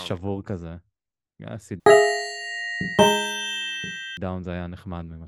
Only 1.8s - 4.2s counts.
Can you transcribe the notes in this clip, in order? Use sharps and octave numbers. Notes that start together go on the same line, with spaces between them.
G#4 E5 F5 A#6 B6 F7
G#3 E4 G6 E7 G7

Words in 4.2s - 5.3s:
down זה היה נחמד ממה